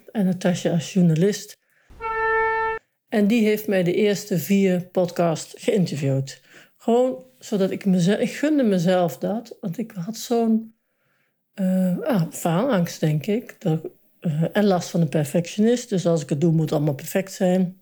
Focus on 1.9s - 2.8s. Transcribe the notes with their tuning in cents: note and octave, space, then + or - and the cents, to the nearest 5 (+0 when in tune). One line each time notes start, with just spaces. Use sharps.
A4 +20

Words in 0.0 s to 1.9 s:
En Natasja als journalist.